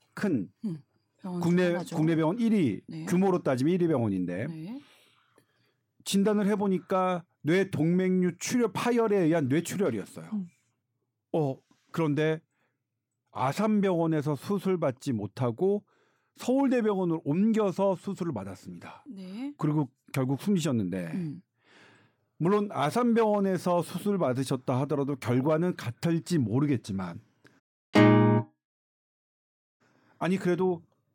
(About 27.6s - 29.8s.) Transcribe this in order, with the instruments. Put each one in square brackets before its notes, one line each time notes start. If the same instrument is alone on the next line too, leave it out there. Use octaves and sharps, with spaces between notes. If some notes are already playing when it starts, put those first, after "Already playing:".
[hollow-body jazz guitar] A#2 G#3 D#4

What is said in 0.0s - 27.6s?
큰 병원 국내 하나죠. 국내 병원 1위 네. 규모로 따지면 1위 병원인데 네. 진단을 해보니까 뇌 동맥류 출혈 파열에 의한 뇌출혈이었어요. 음. 어 그런데 아산병원에서 수술 받지 못하고 서울대병원으로 옮겨서 수술을 받았습니다. 네. 그리고 결국 숨지셨는데 음. 물론 아산병원에서 수술 받으셨다 하더라도 결과는 같을지 모르겠지만